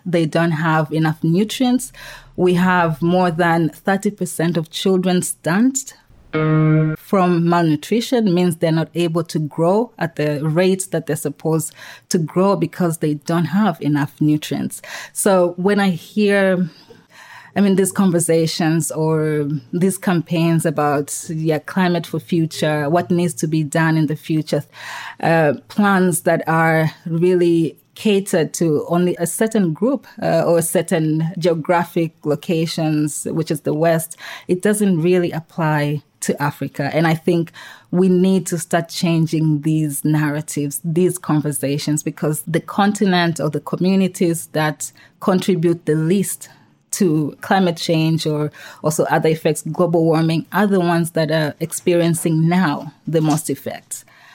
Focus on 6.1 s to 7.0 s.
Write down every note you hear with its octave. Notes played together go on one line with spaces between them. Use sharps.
D#3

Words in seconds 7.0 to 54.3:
from malnutrition means they're not able to grow at the rates that they're supposed to grow because they don't have enough nutrients. So when I hear I mean, these conversations or these campaigns about yeah, climate for future, what needs to be done in the future, uh, plans that are really catered to only a certain group uh, or certain geographic locations, which is the West, it doesn't really apply to Africa. And I think we need to start changing these narratives, these conversations, because the continent or the communities that contribute the least to climate change or also other effects, global warming, are the ones that are experiencing now the most effects.